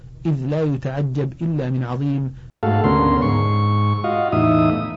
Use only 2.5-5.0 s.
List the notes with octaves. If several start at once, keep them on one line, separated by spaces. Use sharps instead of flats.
G#2 A3 F#4 A4 F5
D2 D3 B3 C#4 A#4 C6
G#2 C#6
F4 F#4 D#5 F5
E2 A2 D#4 E5 D#6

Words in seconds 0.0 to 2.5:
إذ لا يتعجب إلا من عظيم